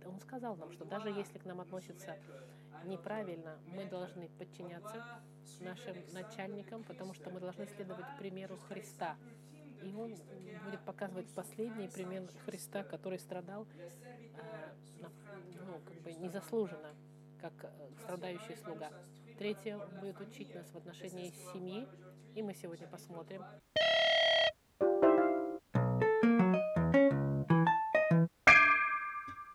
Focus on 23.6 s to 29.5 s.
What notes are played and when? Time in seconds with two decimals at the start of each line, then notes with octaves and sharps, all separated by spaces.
23.76 D#5 E5
24.81 F4 G4 D5
25.02 D#4 E4 G4 C5 D5 E5
25.18 F5
25.75 B1
26.02 A4
26.23 A#3
26.39 F#3
26.54 D#5
26.76 E2
26.94 C#4
27.11 C#2
27.50 E3
27.67 A5
27.95 D#5
28.11 E3
28.47 D6 G6 G#6 C7 D7 D#7